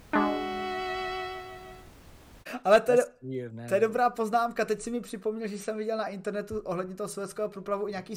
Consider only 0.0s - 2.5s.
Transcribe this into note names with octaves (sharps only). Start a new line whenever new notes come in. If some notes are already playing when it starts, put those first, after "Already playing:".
G#3 D4 F#4 E5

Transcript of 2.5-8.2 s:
ale to, je, to je dobrá poznámka. Teď si mi připomněl, že jsem viděl na internetu ohledně toho sovětského průplavu i nějaký